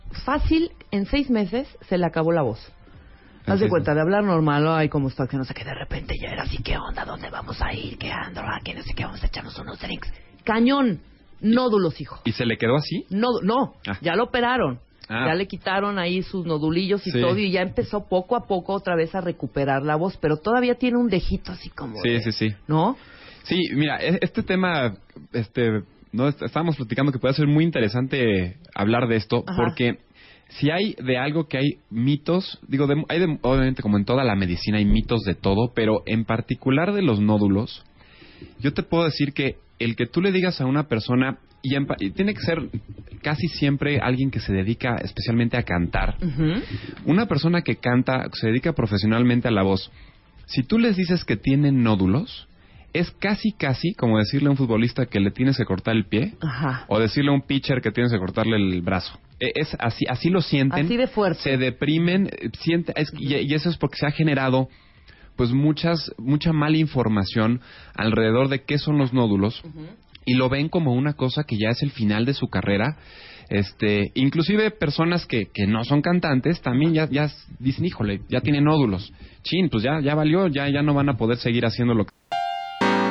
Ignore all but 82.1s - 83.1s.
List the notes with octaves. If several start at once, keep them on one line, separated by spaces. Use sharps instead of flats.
F5 G5
A2 G3 B3 C#4 A#5 G6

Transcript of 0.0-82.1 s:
fácil, en seis meses, se le acabó la voz. Haz de cuenta, de hablar normal, ay, cómo está, que no sé qué, de repente ya era así, ¿qué onda? ¿Dónde vamos a ir? ¿Qué anda? Ah, ¿Qué no sé qué? Vamos a echarnos unos drinks. Cañón, nódulos, hijo. ¿Y se le quedó así? No, no, Ah. ya lo operaron. Ah. Ya le quitaron ahí sus nodulillos y Sí. todo y ya empezó poco a poco otra vez a recuperar la voz, pero todavía tiene un dejito así como Sí, de- sí, sí. ¿no? Sí, mira, e- este tema, este, no Est- estábamos platicando que puede ser muy interesante hablar de esto, Ajá. porque si hay de algo que hay mitos, digo, de- hay de- obviamente como en toda la medicina hay mitos de todo, pero en particular de los nódulos, yo te puedo decir que el que tú le digas a una persona y, en pa- y tiene que ser casi siempre alguien que se dedica especialmente a cantar, una persona que canta, se dedica profesionalmente a la voz, si tú les dices que tienen nódulos, es casi, casi como decirle a un futbolista que le tienes que cortar el pie Ajá. o decirle a un pitcher que tienes que cortarle el brazo. E- Es así, así lo sienten. Así de fuerte. Se deprimen, eh, siente, es- y, y eso es porque se ha generado pues muchas mucha mala información alrededor de qué son los nódulos y lo ven como una cosa que ya es el final de su carrera. Este, inclusive personas que, que no son cantantes también ya, ya dicen, híjole, ya tienen nódulos. Chin, pues ya, ya valió, ya, ya no van a poder seguir haciendo lo que